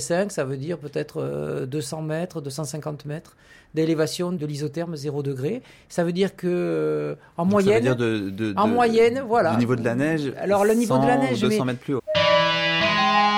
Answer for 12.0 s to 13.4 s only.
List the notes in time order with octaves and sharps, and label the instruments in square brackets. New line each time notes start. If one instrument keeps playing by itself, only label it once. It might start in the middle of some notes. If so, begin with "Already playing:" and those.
[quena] D#5
[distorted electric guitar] E3 [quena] D5
[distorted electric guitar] G#3 [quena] E5
[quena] G5
G#5